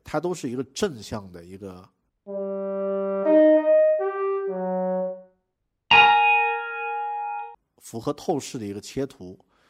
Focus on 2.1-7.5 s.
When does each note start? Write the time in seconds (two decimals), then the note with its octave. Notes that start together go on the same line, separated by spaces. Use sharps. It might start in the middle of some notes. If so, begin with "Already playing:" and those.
2.29 G3
3.25 D#4
3.59 D#5
4.00 G4
4.49 F#3
5.91 A#4 G#5 A#5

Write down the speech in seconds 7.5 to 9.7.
符合透视的一个切图